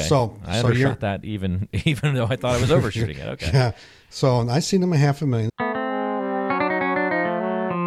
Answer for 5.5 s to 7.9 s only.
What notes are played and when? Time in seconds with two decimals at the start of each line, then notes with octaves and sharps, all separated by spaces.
5.60 A3 B3
5.75 C4
5.90 G#3
6.20 G3
6.50 F#3 C#4
6.60 D4
6.70 D#4
6.81 C#4
6.96 D4
7.11 F3 D#4
7.25 A3
7.41 F#3
7.70 F3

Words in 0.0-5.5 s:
So- I so undershot that even even though I thought I was overshooting it. Okay. Yeah. So I seen them a half a million.